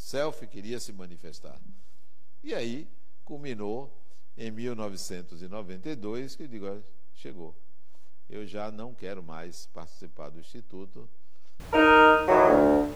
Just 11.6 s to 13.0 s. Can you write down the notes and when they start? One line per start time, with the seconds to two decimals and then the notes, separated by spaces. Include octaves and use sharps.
11.73 D#4 A#4
12.28 A2 D#3 E3 F#3
12.48 D2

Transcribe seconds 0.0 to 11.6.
O selfie queria se manifestar. E aí culminou em 1992 que eu digo, chegou. Eu já não quero mais participar do instituto,